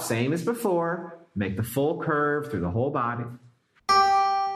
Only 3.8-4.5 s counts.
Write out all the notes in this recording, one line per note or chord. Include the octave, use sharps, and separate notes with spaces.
G4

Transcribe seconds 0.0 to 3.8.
Same as before. Make the full curve through the whole body.